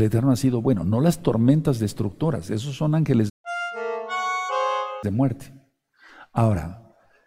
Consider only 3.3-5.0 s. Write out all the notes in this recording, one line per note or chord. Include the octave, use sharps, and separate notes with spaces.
F5
A3 A#3
F#5 C#6
G#4 C5 C#5